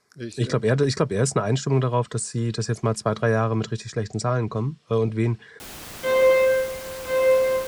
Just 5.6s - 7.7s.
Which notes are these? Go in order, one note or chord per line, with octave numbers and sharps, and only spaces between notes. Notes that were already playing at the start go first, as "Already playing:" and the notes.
C5
C5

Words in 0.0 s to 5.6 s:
Ich, ich glaube, er, glaub, er ist eine Einstimmung darauf, dass sie das jetzt mal zwei, drei Jahre mit richtig schlechten Zahlen kommen äh, und wen,